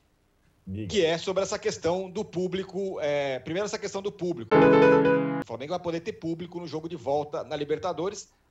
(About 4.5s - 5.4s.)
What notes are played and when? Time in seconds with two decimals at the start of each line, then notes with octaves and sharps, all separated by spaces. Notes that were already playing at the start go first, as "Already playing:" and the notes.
4.51 C#3 E3 G#3 A4
4.62 B4
4.73 A4
4.82 B4
4.92 A4
5.05 B4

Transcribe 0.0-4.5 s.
Diga. Que é sobre essa questão do público. É, primeiro, essa questão do público.